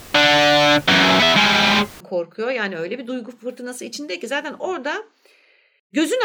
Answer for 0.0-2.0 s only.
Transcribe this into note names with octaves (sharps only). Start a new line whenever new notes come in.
D3
F#2 E3
B3 E5
G3 G#3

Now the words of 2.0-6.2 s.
korkuyor. Yani öyle bir duygu fırtınası içinde ki zaten orada gözün